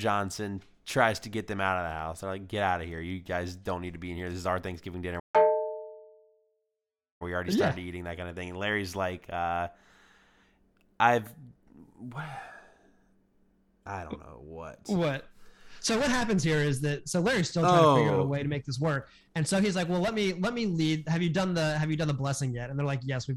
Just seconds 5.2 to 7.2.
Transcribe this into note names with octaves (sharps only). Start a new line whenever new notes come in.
A4 D#5 A5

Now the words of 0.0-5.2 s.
Johnson tries to get them out of the house. They're like, "Get out of here! You guys don't need to be in here. This is our Thanksgiving dinner.